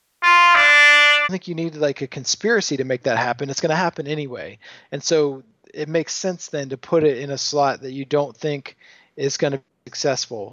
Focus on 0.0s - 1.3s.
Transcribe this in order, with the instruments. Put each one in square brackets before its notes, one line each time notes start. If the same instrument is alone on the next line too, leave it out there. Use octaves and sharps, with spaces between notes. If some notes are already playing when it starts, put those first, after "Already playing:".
[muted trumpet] F4
D4